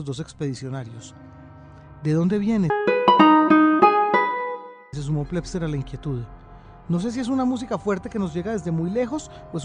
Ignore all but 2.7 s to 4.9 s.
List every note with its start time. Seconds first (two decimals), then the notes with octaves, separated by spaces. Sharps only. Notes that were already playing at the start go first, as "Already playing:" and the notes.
Already playing: G#4
2.87 B4
3.08 B5
3.19 D#4 A#5
3.50 D#4
3.82 G#4 G#5
4.14 B4